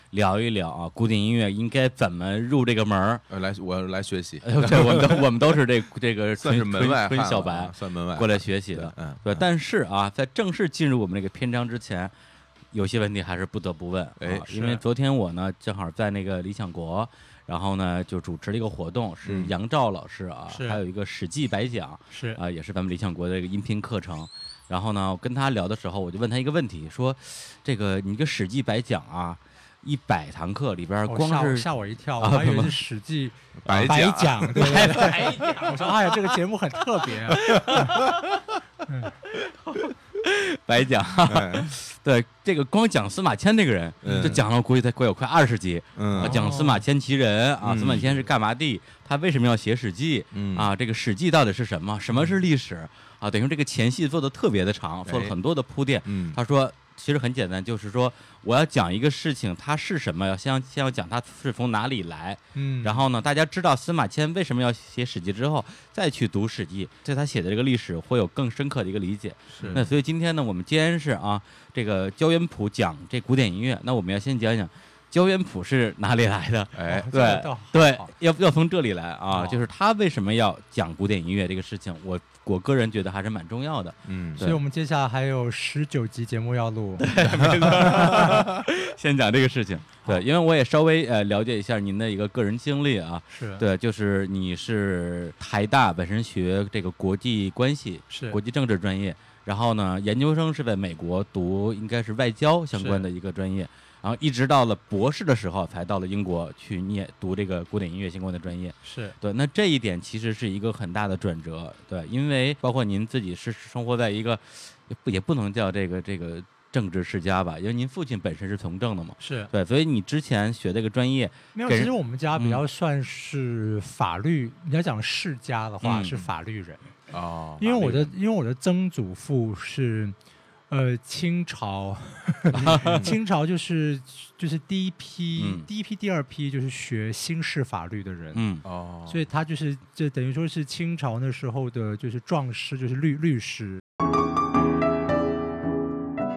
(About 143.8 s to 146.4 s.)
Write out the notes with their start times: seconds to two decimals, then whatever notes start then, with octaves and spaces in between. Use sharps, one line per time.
144.00 E2 C#3 E3 C#6
144.13 D6
144.18 C#6
144.37 D6
144.54 E2 C#3 E3 D6
144.82 E5
145.08 E2 C#3 E3 D5
145.63 E2 C#3 E3
146.18 C#3 G3 B3 E5